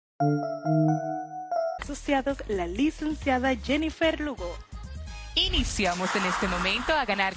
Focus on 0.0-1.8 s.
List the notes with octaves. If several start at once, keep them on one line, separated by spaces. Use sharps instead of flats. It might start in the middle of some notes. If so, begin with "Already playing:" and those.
D3 F5
E5
D#3 F5
F#5
F5
E5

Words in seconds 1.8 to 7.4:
Asociados, la licenciada Jennifer Lugo. Iniciamos en este momento a ganar